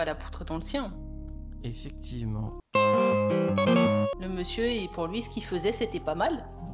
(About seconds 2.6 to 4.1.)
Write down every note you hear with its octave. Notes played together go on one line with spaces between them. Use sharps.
G#2 C5
G3 A#3
G#2
E3 G3
G2
C#5
F3 A#3 C5
C#5
G#2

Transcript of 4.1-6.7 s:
Le monsieur, et pour lui, ce qu'il faisait, c'était pas mal.